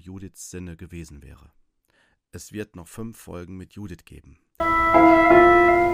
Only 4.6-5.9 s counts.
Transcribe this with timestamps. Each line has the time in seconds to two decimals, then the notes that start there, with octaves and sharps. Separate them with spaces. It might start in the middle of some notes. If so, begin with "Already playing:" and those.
Already playing: E4 E5
4.94 E4 F5
5.13 E5
5.25 F5
5.30 F4 E5
5.68 F5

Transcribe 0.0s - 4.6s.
Judiths Sinne gewesen wäre. Es wird noch fünf Folgen mit Judith geben,